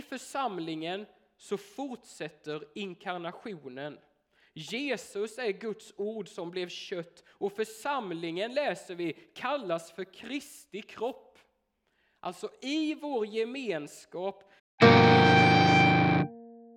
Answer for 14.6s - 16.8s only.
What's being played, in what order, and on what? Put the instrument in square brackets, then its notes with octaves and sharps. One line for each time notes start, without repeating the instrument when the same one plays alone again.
[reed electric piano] G2 B2 [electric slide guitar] D3 F3 F#4 [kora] A#3 [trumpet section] G5